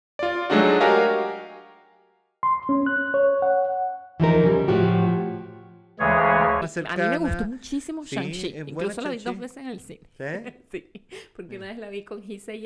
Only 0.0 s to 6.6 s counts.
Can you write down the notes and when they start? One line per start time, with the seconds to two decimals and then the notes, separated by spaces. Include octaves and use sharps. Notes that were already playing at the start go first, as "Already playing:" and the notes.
0.19 F4 D5
0.50 F#3 G#3 A3 D4 D#4 F#4
0.80 F#4 G4 A#4 D#5 F5 G#5
2.43 C6
2.69 C#4
2.86 F#6
3.14 C#5
3.42 F#5
4.20 E3 F3 D#4 A#4
4.44 C#3 G3
4.68 A2 F3 F#4 G4
5.99 D2 C#3 E3 G#3 G#4 C#5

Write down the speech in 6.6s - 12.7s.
más cercana. A mí me gustó muchísimo Sí, Shang-Chi. Incluso la vi Shang-Chi. dos veces en el cine. ¿Sí? Sí, porque una vez la vi con Gise y